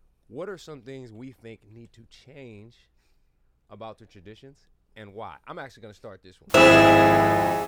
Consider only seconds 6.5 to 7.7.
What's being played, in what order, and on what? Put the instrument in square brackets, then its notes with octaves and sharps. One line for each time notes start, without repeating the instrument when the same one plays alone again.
[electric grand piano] G#1 E4 [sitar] F2 G#4 [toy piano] C5 [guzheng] E5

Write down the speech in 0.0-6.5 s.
What are some things we think need to change about the traditions and why? I'm actually going to start this one.